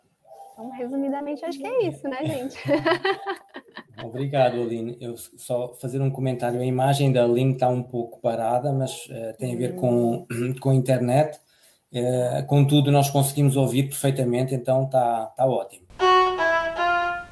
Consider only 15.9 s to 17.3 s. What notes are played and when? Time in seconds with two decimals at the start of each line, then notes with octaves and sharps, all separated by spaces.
16.00 F#4
16.38 E4
16.77 F4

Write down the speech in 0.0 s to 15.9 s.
Então, resumidamente, acho que é isso, né, gente? Obrigado, Aline. Eu só fazer um comentário. A imagem da Aline está um pouco parada, mas uh, tem a ver com, uhum. com a internet. Uh, contudo, nós conseguimos ouvir perfeitamente, então está tá ótimo.